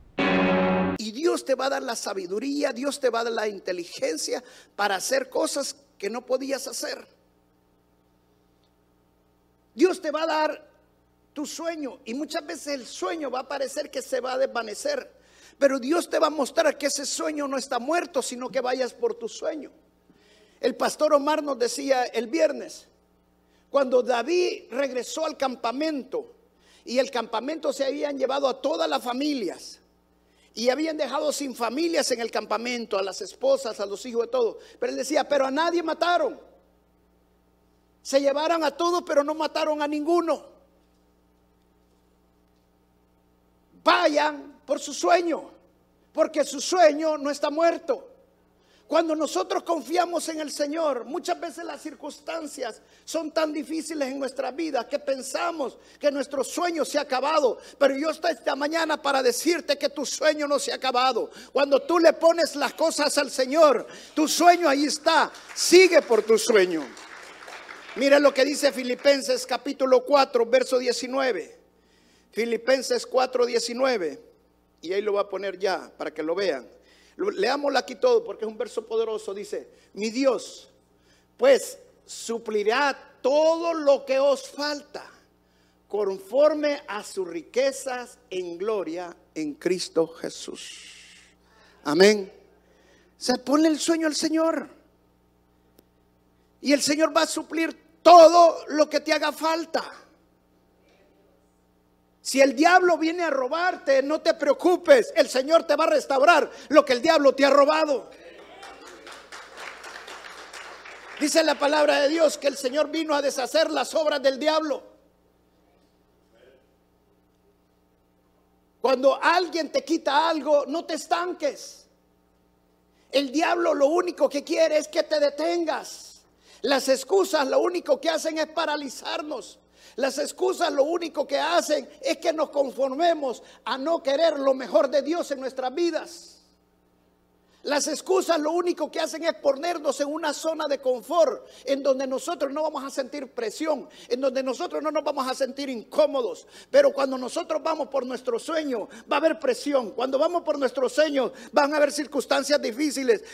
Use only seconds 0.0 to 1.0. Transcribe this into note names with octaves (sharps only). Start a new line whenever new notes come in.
F#2 G3 C#4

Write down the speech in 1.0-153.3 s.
Y Dios te va a dar la sabiduría, Dios te va a dar la inteligencia para hacer cosas que no podías hacer. Dios te va a dar tu sueño y muchas veces el sueño va a parecer que se va a desvanecer. Pero Dios te va a mostrar que ese sueño no está muerto, sino que vayas por tu sueño. El pastor Omar nos decía el viernes, cuando David regresó al campamento y el campamento se habían llevado a todas las familias y habían dejado sin familias en el campamento, a las esposas, a los hijos de todo. Pero él decía, pero a nadie mataron. Se llevaron a todos, pero no mataron a ninguno. Vayan por su sueño, porque su sueño no está muerto. Cuando nosotros confiamos en el Señor, muchas veces las circunstancias son tan difíciles en nuestra vida que pensamos que nuestro sueño se ha acabado. Pero yo estoy esta mañana para decirte que tu sueño no se ha acabado. Cuando tú le pones las cosas al Señor, tu sueño ahí está. Sigue por tu sueño. Mira lo que dice Filipenses capítulo 4, verso 19. Filipenses 4, 19. Y ahí lo va a poner ya para que lo vean. Leámoslo aquí todo porque es un verso poderoso. Dice, mi Dios, pues suplirá todo lo que os falta conforme a sus riquezas en gloria en Cristo Jesús. Amén. Se pone el sueño al Señor. Y el Señor va a suplir todo lo que te haga falta. Si el diablo viene a robarte, no te preocupes, el Señor te va a restaurar lo que el diablo te ha robado. Dice la palabra de Dios que el Señor vino a deshacer las obras del diablo. Cuando alguien te quita algo, no te estanques. El diablo lo único que quiere es que te detengas. Las excusas lo único que hacen es paralizarnos. Las excusas lo único que hacen es que nos conformemos a no querer lo mejor de Dios en nuestras vidas. Las excusas lo único que hacen es ponernos en una zona de confort en donde nosotros no vamos a sentir presión, en donde nosotros no nos vamos a sentir incómodos. Pero cuando nosotros vamos por nuestro sueño, va a haber presión. Cuando vamos por nuestro sueño, van a haber circunstancias difíciles.